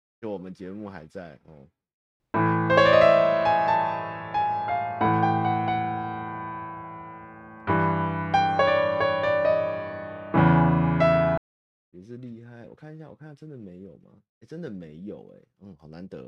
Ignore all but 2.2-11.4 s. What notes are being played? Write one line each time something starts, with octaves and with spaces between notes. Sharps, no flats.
A2 E3
C5
C#5
D5
D#5
E5
G#5
A5
G#5
F5
A2 E3 F#5
G5
F#5
F#5
G2 E3
G5
C#5
D5
C#5
D5
D#5
E2 C#3 E3
E5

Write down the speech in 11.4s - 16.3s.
也是厉害，我看一下，我看下，真的没有吗？哎、欸，真的没有哎、欸，嗯，好难得。